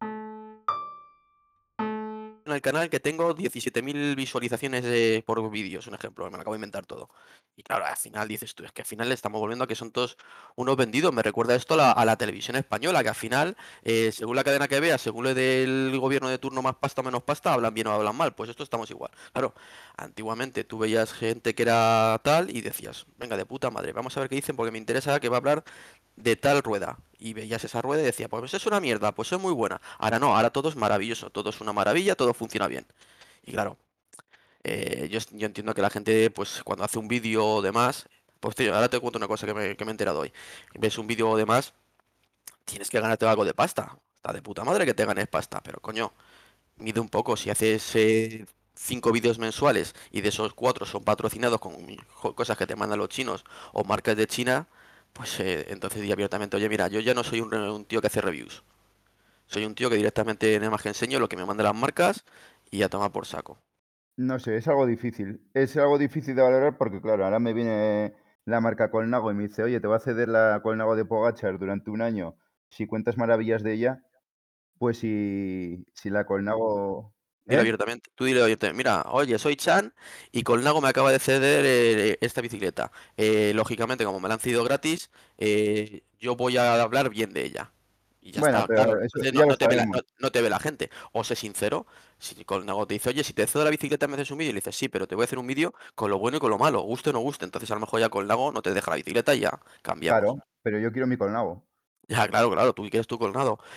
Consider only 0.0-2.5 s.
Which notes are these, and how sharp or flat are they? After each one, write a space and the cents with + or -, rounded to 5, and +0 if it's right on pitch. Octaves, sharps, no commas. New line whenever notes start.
A3 -25
D6 -5
A3 -25